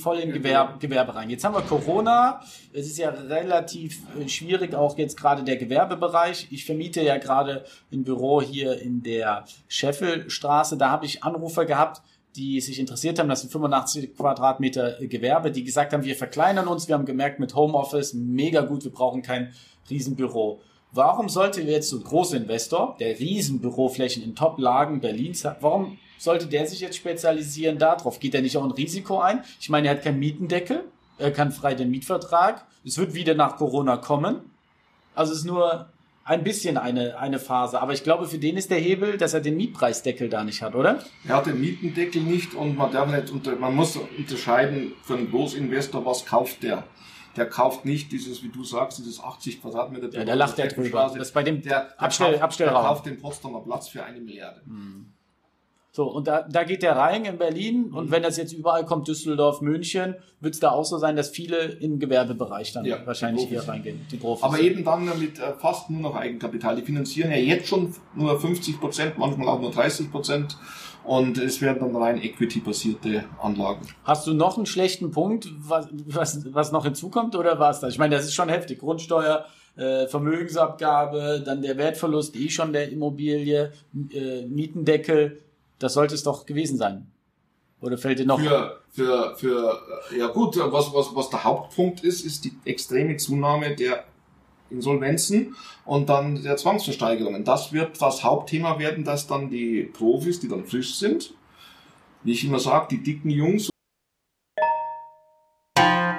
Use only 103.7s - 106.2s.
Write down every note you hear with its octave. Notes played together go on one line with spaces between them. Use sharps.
D#5 A#5
F3 D#4 G5 B5